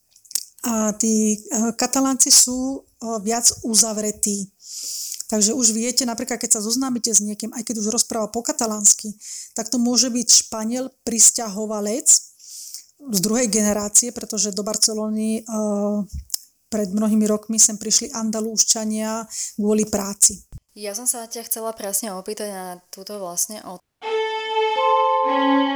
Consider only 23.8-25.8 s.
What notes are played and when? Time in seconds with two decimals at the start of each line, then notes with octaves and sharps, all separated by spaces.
24.03 A4
24.76 C5 A5 C6
25.26 C#4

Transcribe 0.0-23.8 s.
A tí eh, katalánci sú eh, viac uzavretí. Takže už viete, napríklad keď sa zoznámite s niekým, aj keď už rozpráva po katalánsky, tak to môže byť Španiel, pristahovalec, z druhej generácie, pretože do Barcelony uh, pred mnohými rokmi sem prišli andalúščania kvôli práci. Ja som sa ťa chcela presne opýtať na túto vlastne